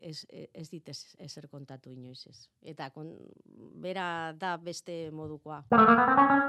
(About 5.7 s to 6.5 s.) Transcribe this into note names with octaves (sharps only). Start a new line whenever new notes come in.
A#3
A3
A#3
B3
C4
C#4
C#4